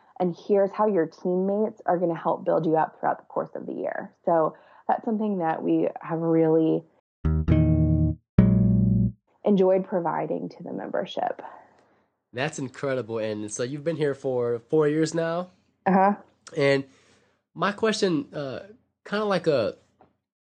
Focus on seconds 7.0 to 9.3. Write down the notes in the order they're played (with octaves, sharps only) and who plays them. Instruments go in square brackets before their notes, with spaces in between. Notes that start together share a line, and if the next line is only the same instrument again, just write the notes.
[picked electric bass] D#2
E2 A#2 D#3
A#1 A#2 F#3 G#3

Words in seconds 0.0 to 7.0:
and here's how your teammates are going to help build you up throughout the course of the year. So that's something that we have really